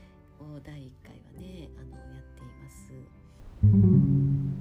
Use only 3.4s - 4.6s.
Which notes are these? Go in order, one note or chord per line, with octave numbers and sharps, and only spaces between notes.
G#2
G3
F#3
C#3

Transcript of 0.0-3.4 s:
を第1回はねあのやっています。